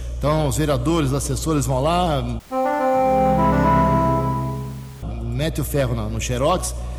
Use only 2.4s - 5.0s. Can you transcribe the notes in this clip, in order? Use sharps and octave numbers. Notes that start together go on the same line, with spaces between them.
C4
D4
C4
C2 C3 E3 G#3
E4
D4
E4